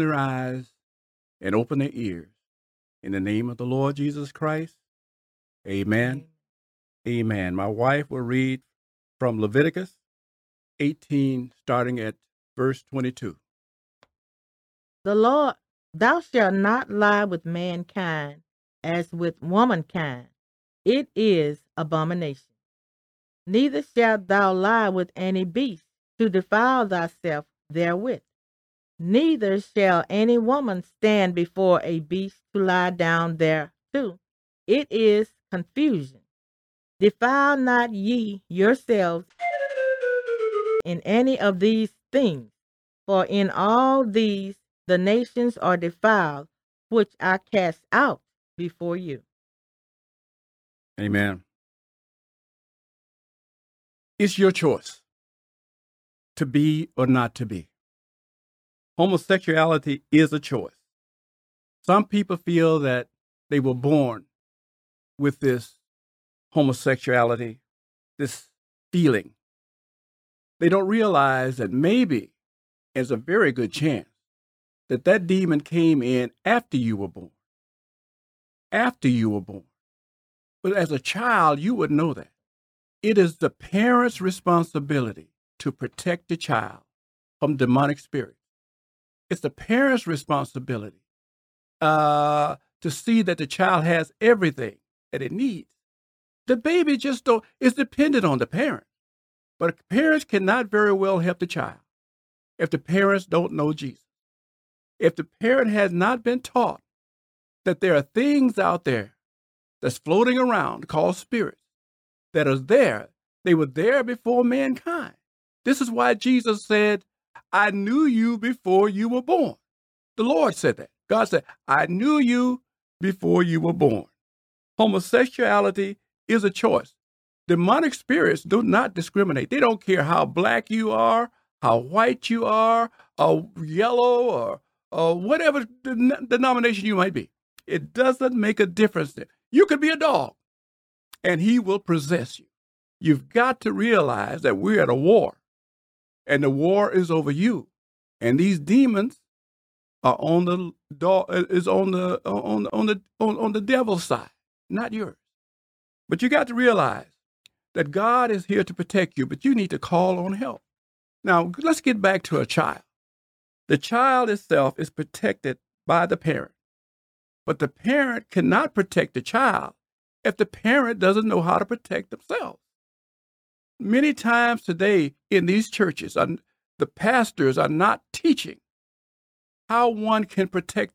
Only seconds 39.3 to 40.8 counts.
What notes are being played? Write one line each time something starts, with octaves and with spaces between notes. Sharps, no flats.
F5
D5
C#5
C#5
C5
B4
A#4
A4
G#4
A4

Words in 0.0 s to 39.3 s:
their eyes and open their ears. In the name of the Lord Jesus Christ, amen. Amen. My wife will read from Leviticus 18, starting at verse 22. The Lord, thou shalt not lie with mankind as with womankind. It is abomination. Neither shalt thou lie with any beast to defile thyself therewith. Neither shall any woman stand before a beast to lie down thereto. It is confusion. Defile not ye yourselves